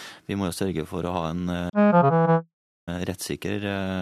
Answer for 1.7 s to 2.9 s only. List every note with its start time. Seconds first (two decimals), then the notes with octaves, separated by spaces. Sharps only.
1.76 G#3
1.93 F3
2.02 C#3
2.10 E3
2.27 E3